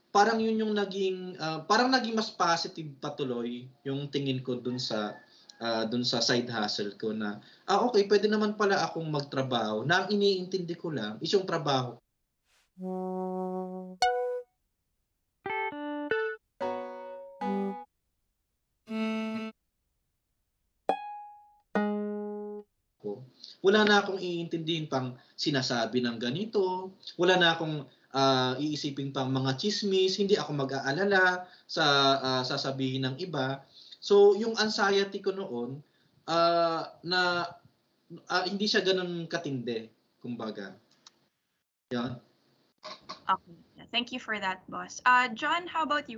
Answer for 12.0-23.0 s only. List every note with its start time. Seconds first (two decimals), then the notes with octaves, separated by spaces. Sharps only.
12.77 F#3
14.02 B4 F#5
15.46 G4 A4
15.72 D4
16.11 A4 F#6
16.61 B3 F#4 C#5 A#5
17.41 G3 B3 G#5
18.90 A3
20.89 G#5
21.75 G#3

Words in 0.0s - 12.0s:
parang yun yung naging ah, parang naging mas positive patuloy yung tingin ko dun sa ah, dun sa side hustle ko na ah okay, pwede naman pala akong magtrabaho na ang iniintindi ko lang is yung trabaho